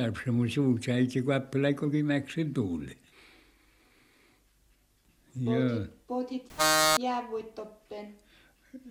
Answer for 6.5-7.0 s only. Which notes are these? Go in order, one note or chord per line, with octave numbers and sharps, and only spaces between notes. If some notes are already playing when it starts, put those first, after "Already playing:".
D#3 D#4